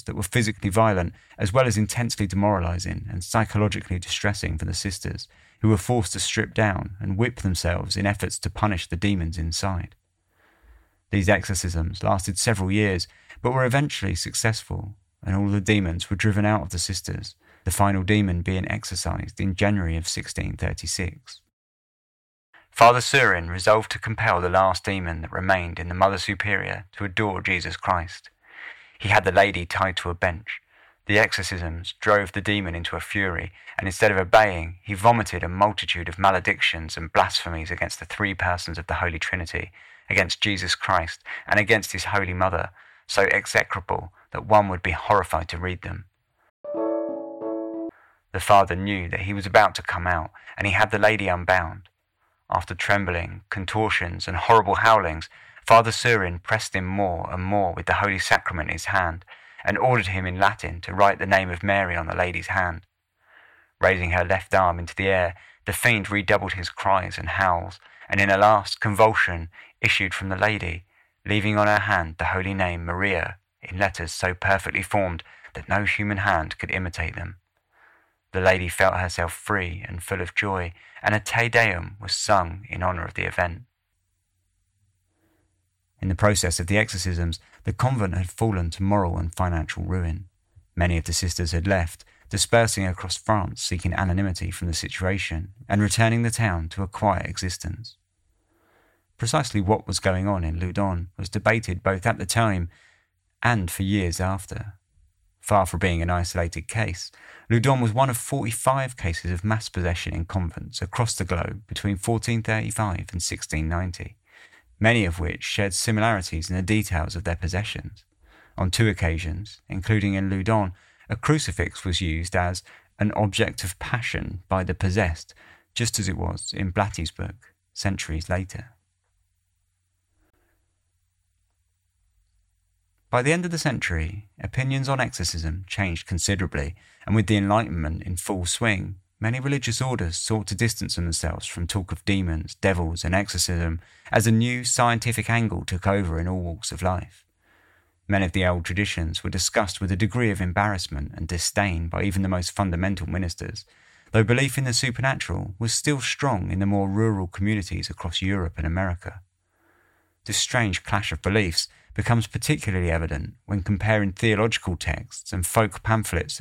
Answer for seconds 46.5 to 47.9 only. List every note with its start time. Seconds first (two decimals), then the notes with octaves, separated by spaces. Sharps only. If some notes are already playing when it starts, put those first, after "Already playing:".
46.64 D5
46.74 E4 A4 C#5
46.86 D5
47.09 C#4
47.41 E4 A4 C#5
47.74 E4